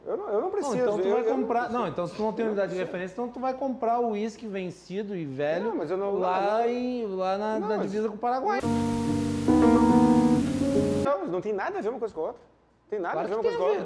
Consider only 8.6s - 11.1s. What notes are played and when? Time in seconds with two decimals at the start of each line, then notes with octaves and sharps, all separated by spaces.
8.63 G2 D3 A#3
9.06 G2 D3
9.48 D#2 D#3 B3
9.62 A#3
9.76 A#3
9.90 D#2 D#3 B3
10.33 F#2 D3
10.47 C4
10.60 C#4
10.75 F#2 D3 G#3